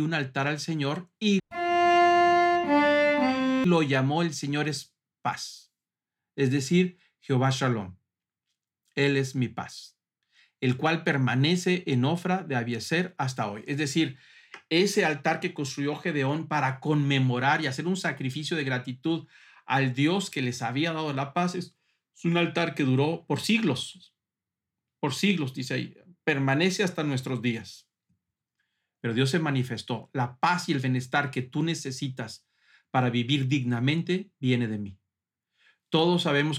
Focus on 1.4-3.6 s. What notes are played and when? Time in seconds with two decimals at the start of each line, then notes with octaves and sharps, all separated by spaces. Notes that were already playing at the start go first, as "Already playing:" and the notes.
1.56 F4
2.67 D4
3.21 C4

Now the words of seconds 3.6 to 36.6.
lo llamó el Señor es paz. Es decir, Jehová Shalom. Él es mi paz, el cual permanece en Ofra de Abieser hasta hoy. Es decir, ese altar que construyó Gedeón para conmemorar y hacer un sacrificio de gratitud al Dios que les había dado la paz es, un altar que duró por siglos, por siglos, dice ahí, permanece hasta nuestros días. Pero Dios se manifestó. La paz y el bienestar que tú necesitas para vivir dignamente viene de mí. Todos sabemos,